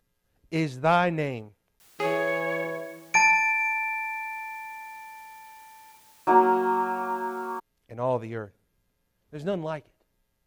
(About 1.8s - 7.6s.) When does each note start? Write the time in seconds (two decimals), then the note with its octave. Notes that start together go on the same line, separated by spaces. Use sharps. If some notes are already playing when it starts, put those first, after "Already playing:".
2.00 E3 G#4 C#5
3.14 A5 A6 D7
6.27 F#3 A#3 F#4